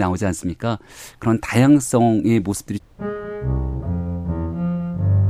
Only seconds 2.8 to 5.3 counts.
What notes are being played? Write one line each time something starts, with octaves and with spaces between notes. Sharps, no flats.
G#3
C2
F2
E2
F3
G1 G2